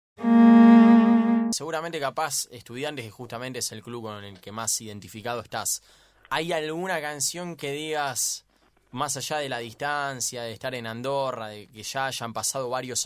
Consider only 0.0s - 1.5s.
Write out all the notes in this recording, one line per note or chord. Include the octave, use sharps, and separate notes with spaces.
G#3 A#3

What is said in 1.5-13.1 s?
seguramente capaz Estudiantes, que justamente es el club con el que más identificado estás, ¿hay alguna canción que digas, más allá de la distancia, de estar en Andorra, de que ya hayan pasado varios